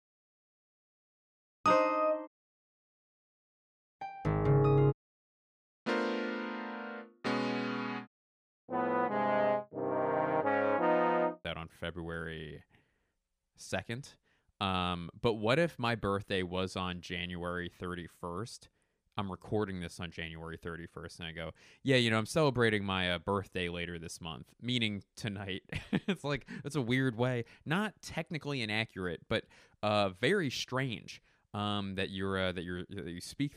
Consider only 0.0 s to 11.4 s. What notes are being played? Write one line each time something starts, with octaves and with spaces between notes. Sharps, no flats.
D4 D#4 C5 D#5 D#6
G5
G#1
C#3
D#6
F4
A3 B3 D4 F4 A#4 C5
B2 G#3 B3 C#4
A2 F3 B3
G2 C3 G#3
G2 C3 D#3
G#2 C#4
F3 B3 D#4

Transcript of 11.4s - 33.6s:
out on February 2nd. Um, but what if my birthday was on January 31st? I'm recording this on January 31st, and I go, yeah, you know, I'm celebrating my uh, birthday later this month, meaning tonight. it's like it's a weird way, not technically inaccurate, but uh, very strange um, that you're uh, that you're that you speak